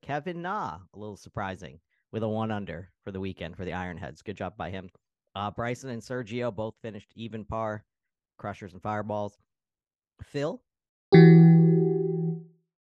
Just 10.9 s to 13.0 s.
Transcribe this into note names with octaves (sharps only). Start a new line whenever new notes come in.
E3 F#4 G4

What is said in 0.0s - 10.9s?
Kevin Na, a little surprising, with a one under for the weekend for the Ironheads. Good job by him. Uh, Bryson and Sergio both finished even par, crushers and fireballs. Phil